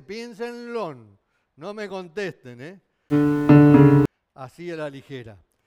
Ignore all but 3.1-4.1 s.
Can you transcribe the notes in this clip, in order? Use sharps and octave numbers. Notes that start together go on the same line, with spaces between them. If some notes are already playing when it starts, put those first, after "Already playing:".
Already playing: D3
D3
C#3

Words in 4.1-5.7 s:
Así a la ligera.